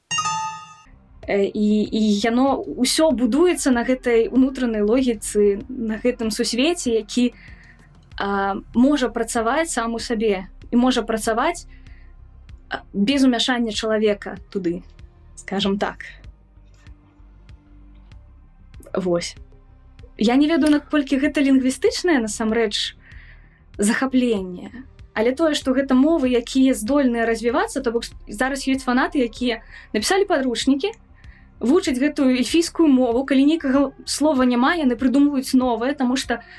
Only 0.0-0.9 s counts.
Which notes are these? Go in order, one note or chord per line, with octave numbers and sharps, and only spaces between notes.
A#5
D#6
A5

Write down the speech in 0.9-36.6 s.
і, і яно ўсё будуецца на гэтай унутранай логіцы на гэтым сусвеце які а, можа працаваць сам у сабе і можа працаваць без умяшання чалавека туды скажем так Вось. Я не ведаю, наколькі гэта лінгвістычнае насамрэч захапленне. Але тое, што гэта мовы, якія здольныя развівацца, то бок зараз ёсць фанаты, якія напісалі падручнікі, вучаць гэтую эльфійскую мову, калі нейкага слова няма, яны прыдумваюць новае, таму што